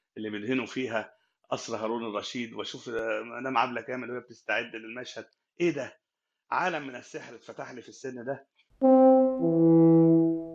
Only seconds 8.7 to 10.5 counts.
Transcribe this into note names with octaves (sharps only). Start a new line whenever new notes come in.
C4
E3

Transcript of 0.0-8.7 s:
اللي بيدهنوا فيها قصر هارون الرشيد وأشوف مدام عبلة كامل وهي بتستعد للمشهد. إيه ده؟ عالم من السحر اتفتح لي في السن ده.